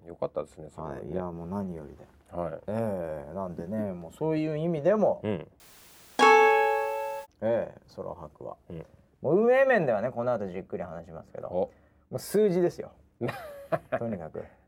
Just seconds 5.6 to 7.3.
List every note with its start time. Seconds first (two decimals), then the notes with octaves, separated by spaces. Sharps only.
6.19 A4 C#5 G#5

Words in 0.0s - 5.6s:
すよかったですねそれははい、ねいやもう何よりで。はい。ええなんでねもうそういう意味でも、うん。